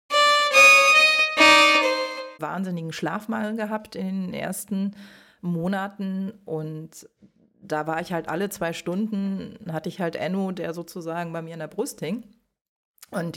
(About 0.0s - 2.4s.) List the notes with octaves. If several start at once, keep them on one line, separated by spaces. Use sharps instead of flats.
D5
C#5 D#6
D#5
D#4 D5
C5